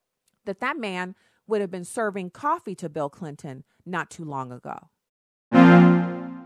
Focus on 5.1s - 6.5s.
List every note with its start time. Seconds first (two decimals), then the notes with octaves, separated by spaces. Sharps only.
5.51 A#2 F3 C4 F4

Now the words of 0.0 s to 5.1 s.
that that man would have been serving coffee to Bill Clinton not too long ago.